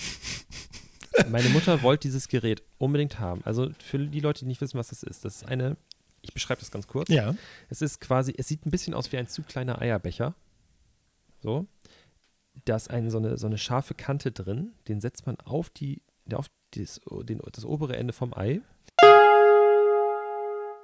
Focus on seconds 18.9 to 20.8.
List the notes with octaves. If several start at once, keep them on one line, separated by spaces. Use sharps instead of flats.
G#4 F5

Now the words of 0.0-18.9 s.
Meine Mutter wollte dieses Gerät unbedingt haben. Also für die Leute, die nicht wissen, was das ist, das ist eine, ich beschreibe das ganz kurz. Ja. Es ist quasi, es sieht ein bisschen aus wie ein zu kleiner Eierbecher. So. Da ist ein, so, eine, so eine scharfe Kante drin, den setzt man auf, die, auf das, den, das obere Ende vom Ei.